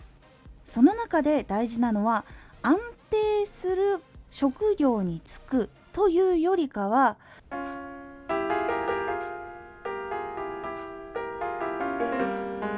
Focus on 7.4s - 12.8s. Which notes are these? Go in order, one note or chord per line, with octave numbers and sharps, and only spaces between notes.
C#4 F4
E4 G4
F4 G#4
G4 A#4
G4 A#4
F4 G#4
G4 A#4
F4 G#4
E4 G4
E4 G4
G4 A#4
F4 G#4
E4 G4
C#4 F4
A#3 C#4
C4
G3 A#3
G#3